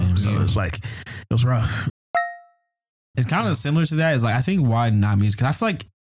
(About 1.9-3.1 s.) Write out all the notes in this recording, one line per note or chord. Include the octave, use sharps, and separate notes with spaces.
F5 E6 A#6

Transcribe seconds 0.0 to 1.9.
Yeah, so it's like it was rough.